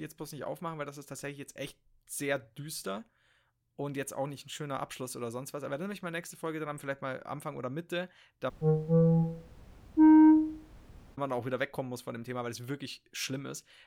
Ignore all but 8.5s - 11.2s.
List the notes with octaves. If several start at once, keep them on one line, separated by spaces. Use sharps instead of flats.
D#3
E3
D#4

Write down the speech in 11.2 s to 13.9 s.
man auch wieder wegkommen muss von dem Thema, weil es wirklich schlimm ist.